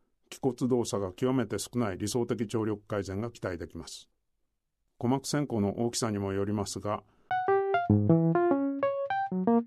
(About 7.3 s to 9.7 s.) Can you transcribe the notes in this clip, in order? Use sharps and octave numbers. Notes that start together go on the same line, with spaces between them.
F#5
G4
F5
G#2
E3
F4
C#4
C#5
G5
F#3
A#3